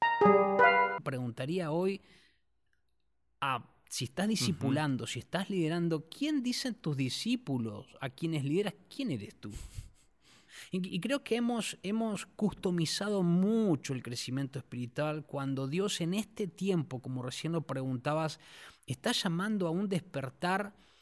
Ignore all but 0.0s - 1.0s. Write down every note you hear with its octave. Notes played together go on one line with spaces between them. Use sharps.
A#5
G3 G#4
B4 F5